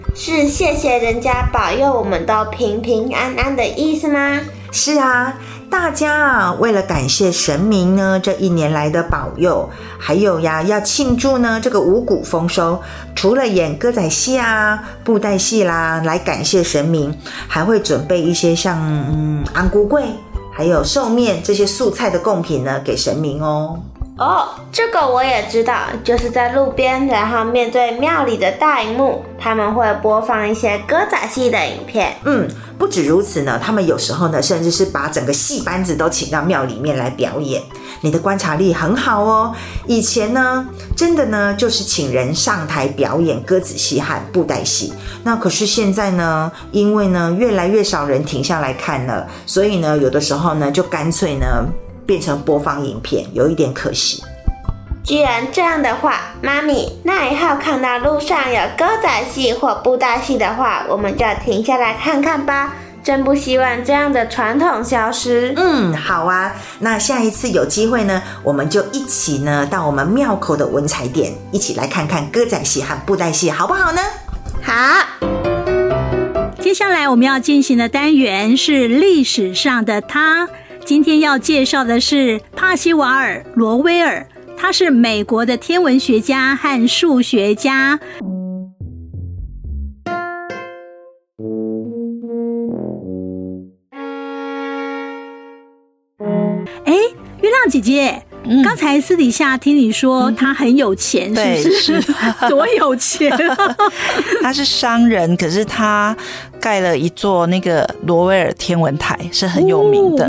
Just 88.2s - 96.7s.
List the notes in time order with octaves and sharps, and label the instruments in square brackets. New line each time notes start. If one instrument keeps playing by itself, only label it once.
[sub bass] F#3
E2
F2
F#1
C#2
[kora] F4
C5
[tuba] A2
A#3
A#3
E1
F#2
[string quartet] C#4 A#4
[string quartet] F3 F#3 [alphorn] G#3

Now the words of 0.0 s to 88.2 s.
是谢谢人家保佑我们都平平安安的意思吗？是啊。大家啊，为了感谢神明呢，这一年来的保佑，还有呀，要庆祝呢这个五谷丰收，除了演歌仔戏啊、布袋戏啦，来感谢神明，还会准备一些像嗯安菇桂，还有寿面这些素菜的贡品呢，给神明哦。哦，这个我也知道，就是在路边，然后面对庙里的大荧幕，他们会播放一些歌仔戏的影片。嗯，不止如此呢，他们有时候呢，甚至是把整个戏班子都请到庙里面来表演。你的观察力很好哦。以前呢，真的呢，就是请人上台表演歌仔戏和布袋戏。那可是现在呢，因为呢，越来越少人停下来看了，所以呢，有的时候呢，就干脆呢。变成播放影片，有一点可惜。既然这样的话，妈咪，那以后看到路上有歌仔戏或布袋戏的话，我们就停下来看看吧。真不希望这样的传统消失。嗯，好啊。那下一次有机会呢，我们就一起呢到我们庙口的文采店，一起来看看歌仔戏和布袋戏，好不好呢？好。接下来我们要进行的单元是历史上的他。今天要介绍的是帕西瓦尔·罗威尔，他是美国的天文学家和数学家。